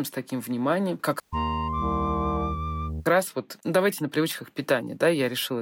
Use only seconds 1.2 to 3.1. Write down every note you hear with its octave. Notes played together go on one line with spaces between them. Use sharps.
D#2 A#5 C6
C2 D6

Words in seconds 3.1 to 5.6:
раз вот, ну, давайте на привычках питания, да, я решила